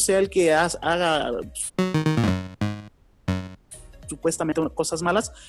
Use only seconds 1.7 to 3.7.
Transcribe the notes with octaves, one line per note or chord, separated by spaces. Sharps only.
F#3
D#3
D#3
A#2
G#2
F#2
G#2
F#2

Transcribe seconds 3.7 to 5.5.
supuestamente cosas malas,